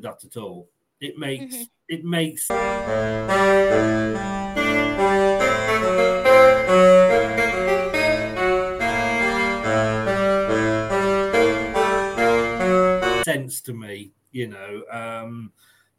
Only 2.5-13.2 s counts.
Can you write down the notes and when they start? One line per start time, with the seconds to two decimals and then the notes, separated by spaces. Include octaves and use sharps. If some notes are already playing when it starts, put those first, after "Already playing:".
Already playing: G3 A#3
2.86 A2
3.29 G3
3.71 A2
4.13 G3
4.56 A2 D4
4.98 G3
5.40 A2 C4
5.68 A3
5.82 F#3
5.96 A#3
6.24 A2 C4
6.67 F#3
7.09 A2 A#3
7.37 A#3
7.51 F#3
7.66 G4
7.94 A2 D#4
8.36 F#3 F#4
8.79 A2 A#3
9.21 G3
9.63 A2
10.06 G3
10.48 A2
10.90 G3
11.32 A2 A#3
11.75 G3 A3
12.17 A#2 A#3
12.59 F#3
13.02 A#2 F#4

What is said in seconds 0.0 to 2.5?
that at all. It makes Mhm. it makes